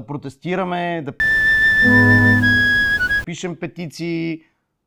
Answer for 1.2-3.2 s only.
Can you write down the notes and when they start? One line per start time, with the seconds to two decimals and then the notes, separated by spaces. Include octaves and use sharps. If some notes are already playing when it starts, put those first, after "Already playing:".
Already playing: A6
1.82 G#2 G#3 B3
2.42 G#6
2.99 F#6
3.09 G#6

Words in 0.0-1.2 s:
протестираме, да